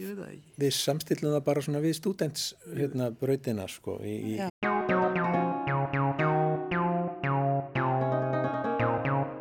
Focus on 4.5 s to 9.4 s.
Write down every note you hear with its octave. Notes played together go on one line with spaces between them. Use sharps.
G#3 D#4 F#4
F#3 C4 D#4
C4 D#4
F3 F4
F#4
C#4 F4
C#3
C#3
D#3 D#4 F#4
F3
C#3
C3 C#4 F4
C#4
D#4
C#4
D#4
C#4
D#4
A#3 C#4
A#2 C4 D#4
C#3